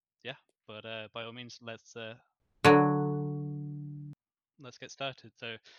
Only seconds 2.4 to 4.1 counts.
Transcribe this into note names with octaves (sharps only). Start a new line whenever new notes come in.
D3 F#3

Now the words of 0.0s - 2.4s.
yeah, but uh, by all means, let's